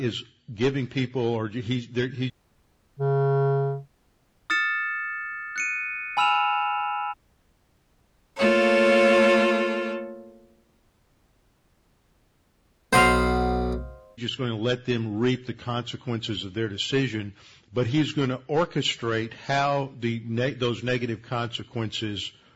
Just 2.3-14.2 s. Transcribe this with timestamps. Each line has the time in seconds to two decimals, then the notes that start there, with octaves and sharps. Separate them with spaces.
2.99 C#3
4.50 D#6 F6 A6 C#7 E7
5.56 F#6 C#7 D#7
6.17 G#5 B5 E6 F6 E7 F7
8.37 A3 A#3 F4 A4 C#5
12.93 B1 C5 D#5 F5 F#5 B5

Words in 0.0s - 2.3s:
is giving people or he's, he's